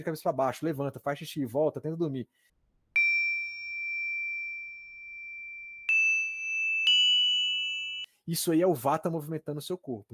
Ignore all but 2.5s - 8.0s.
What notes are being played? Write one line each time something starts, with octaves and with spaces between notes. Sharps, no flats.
D7
E7
F#7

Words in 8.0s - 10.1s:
Isso aí é o Vata movimentando o seu corpo.